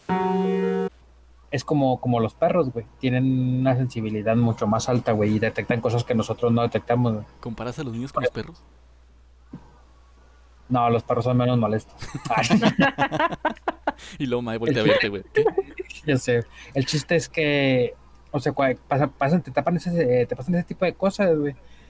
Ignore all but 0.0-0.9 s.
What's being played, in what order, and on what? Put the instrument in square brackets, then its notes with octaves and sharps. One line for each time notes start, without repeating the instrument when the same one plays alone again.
[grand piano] F#3 [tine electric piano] G4
[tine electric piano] G4
A#4
A#4